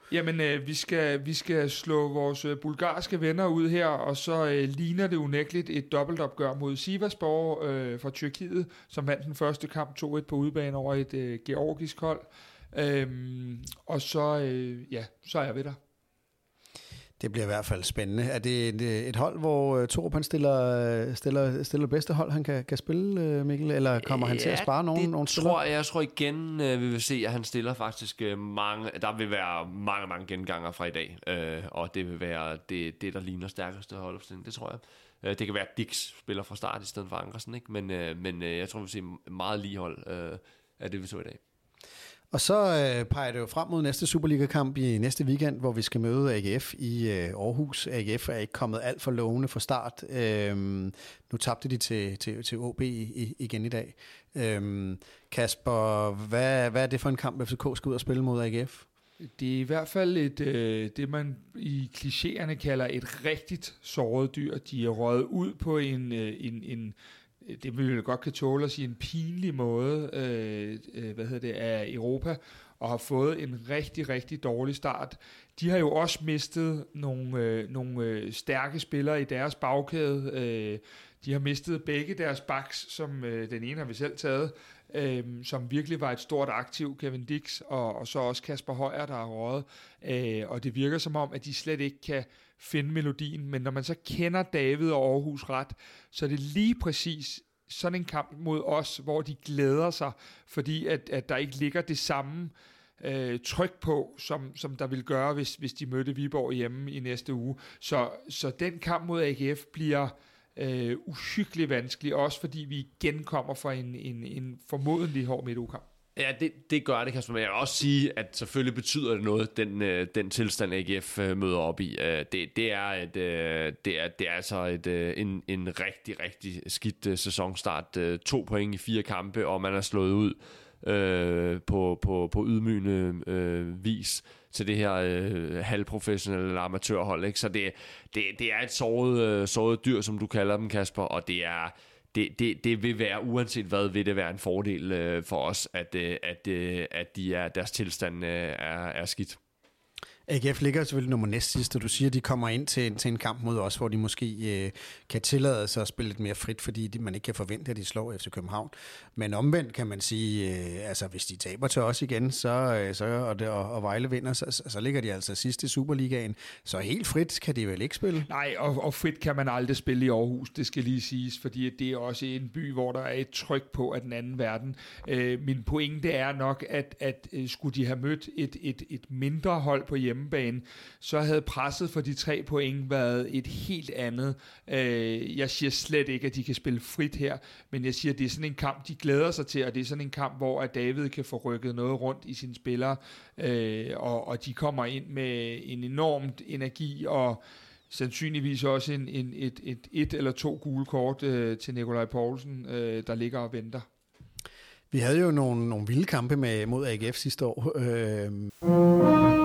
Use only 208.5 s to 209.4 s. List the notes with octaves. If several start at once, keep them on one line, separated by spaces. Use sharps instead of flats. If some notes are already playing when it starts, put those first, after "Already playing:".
F3
D#4